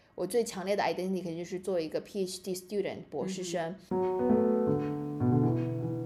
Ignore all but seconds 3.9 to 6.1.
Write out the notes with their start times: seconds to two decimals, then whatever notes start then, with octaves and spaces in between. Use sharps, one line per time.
3.91 F#3
4.19 B3
4.30 A3
4.67 D3
5.20 B2
5.32 D3
5.43 E3
5.82 E3